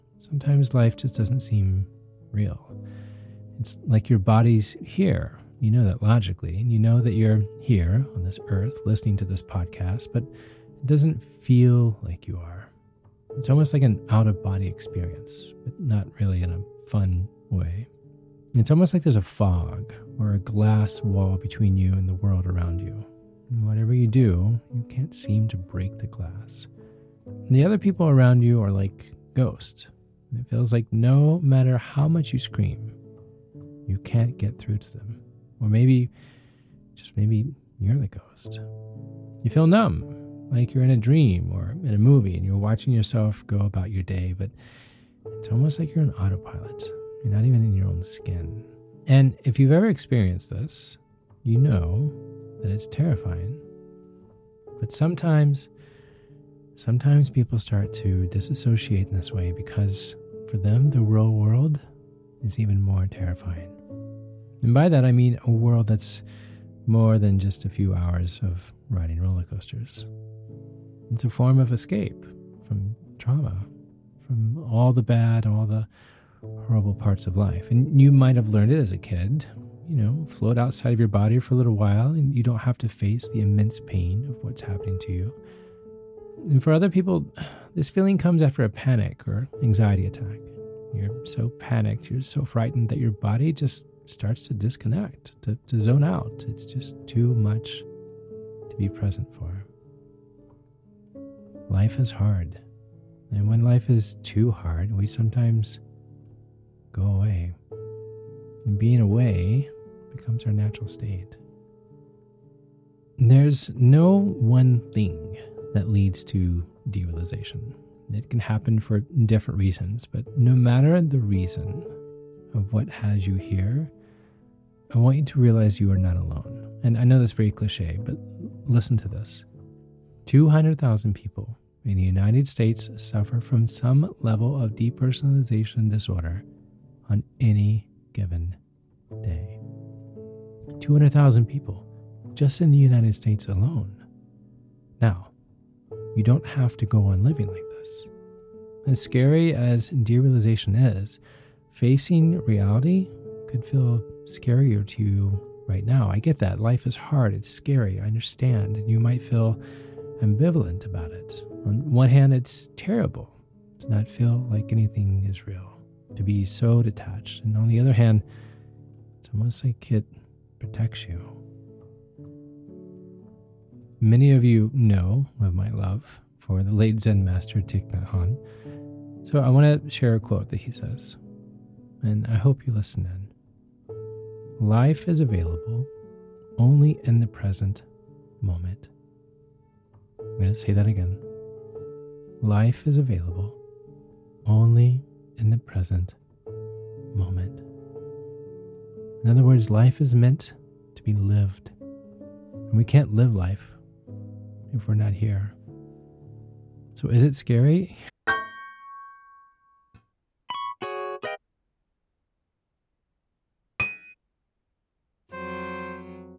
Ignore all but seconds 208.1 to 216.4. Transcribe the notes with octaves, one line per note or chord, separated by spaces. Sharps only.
C#6 G6 A#6
B5 C#6
F#4 G#4 C#5
G#4 B4 D#5 F5 G5
D#7
F2 F#3 C5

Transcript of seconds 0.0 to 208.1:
sometimes life just doesn't seem real. It's like your body's here. You know that logically, and you know that you're here on this earth listening to this podcast, but it doesn't feel like you are. It's almost like an out of body experience, but not really in a fun way. It's almost like there's a fog or a glass wall between you and the world around you. And whatever you do, you can't seem to break the glass. And the other people around you are like ghosts. And it feels like no matter how much you scream, you can't get through to them. Or maybe, just maybe, you're the ghost. You feel numb, like you're in a dream or in a movie and you're watching yourself go about your day, but it's almost like you're on autopilot. You're not even in your own skin. And if you've ever experienced this, you know that it's terrifying. But sometimes, sometimes people start to disassociate in this way because for them, the real world is even more terrifying. And by that, I mean a world that's more than just a few hours of riding roller coasters. It's a form of escape from trauma, from all the bad, all the horrible parts of life. And you might have learned it as a kid, you know, float outside of your body for a little while and you don't have to face the immense pain of what's happening to you. And for other people, this feeling comes after a panic or anxiety attack. You're so panicked, you're so frightened that your body just starts to disconnect, to, to zone out. It's just too much to be present for. Life is hard. And when life is too hard, we sometimes go away. And being away becomes our natural state. There's no one thing that leads to derealization. It can happen for different reasons, but no matter the reason of what has you here, I want you to realize you are not alone. And I know that's very cliche, but listen to this 200,000 people in the United States suffer from some level of depersonalization disorder on any given day. 200,000 people just in the United States alone. Now, you don't have to go on living like this. As scary as derealization is, facing reality could feel scarier to you right now. I get that. Life is hard, it's scary, I understand, and you might feel ambivalent about it. On one hand, it's terrible to not feel like anything is real, to be so detached. And on the other hand, it's almost like it protects you. Many of you know of my love for the late Zen master Thich Nhat Hanh. So I want to share a quote that he says, and I hope you listen in. Life is available only in the present moment. I'm going to say that again. Life is available only in the present moment. In other words, life is meant to be lived. And we can't live life if we're not here. So is it scary?